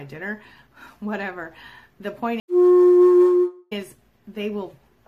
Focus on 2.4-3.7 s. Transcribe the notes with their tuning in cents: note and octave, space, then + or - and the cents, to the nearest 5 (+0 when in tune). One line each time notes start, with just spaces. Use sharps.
F4 +45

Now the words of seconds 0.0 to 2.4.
dinner. Whatever. The point